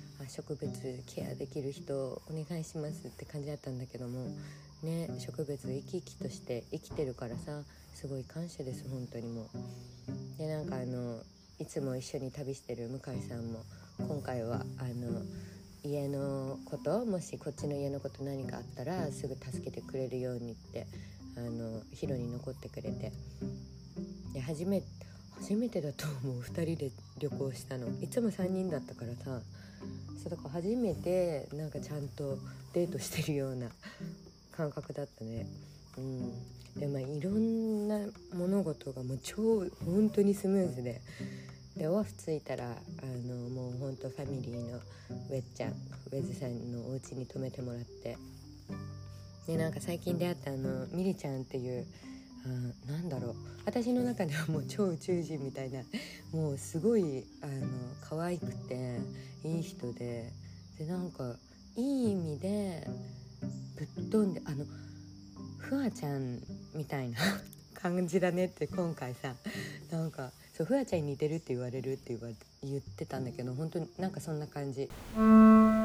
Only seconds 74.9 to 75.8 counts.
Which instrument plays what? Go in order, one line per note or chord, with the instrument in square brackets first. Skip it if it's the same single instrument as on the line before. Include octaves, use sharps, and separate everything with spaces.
[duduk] A3